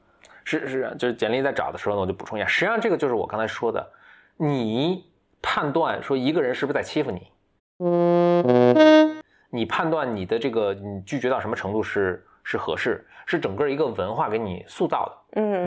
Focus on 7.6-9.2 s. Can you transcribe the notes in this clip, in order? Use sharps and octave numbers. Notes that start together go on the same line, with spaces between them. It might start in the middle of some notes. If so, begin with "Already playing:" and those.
F3
B2
D#4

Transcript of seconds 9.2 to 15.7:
你判断你的这个你拒绝到什么程度是是合适，是整个一个文化给你塑造的，嗯。